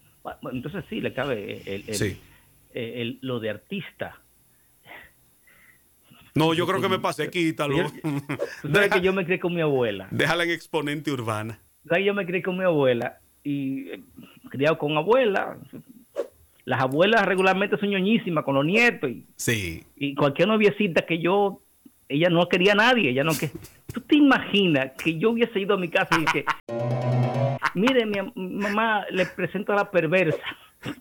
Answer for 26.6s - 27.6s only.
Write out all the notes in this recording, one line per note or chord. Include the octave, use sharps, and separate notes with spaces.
A#2
B2
C3
B2
B2
C3
C#3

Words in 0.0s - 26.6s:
entonces sí, le cabe el, lo de artista. No, yo creo que me pasé, quítalo. Deja, que yo me crié con mi abuela. Déjala en exponente urbana. Yo me crié con mi abuela y criado con abuela, las abuelas regularmente son ñoñísimas con los nietos. Y, sí. Y cualquier noviecita que yo, ella no quería a nadie, ella no que. ¿Tú te imaginas que yo hubiese ido a mi casa y que,